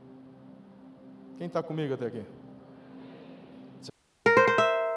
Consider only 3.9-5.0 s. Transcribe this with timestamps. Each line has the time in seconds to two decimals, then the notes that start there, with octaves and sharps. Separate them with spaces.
4.26 A#4
4.37 C5
4.47 C5
4.58 E5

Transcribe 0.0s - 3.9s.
Quem está comigo até aqui? Você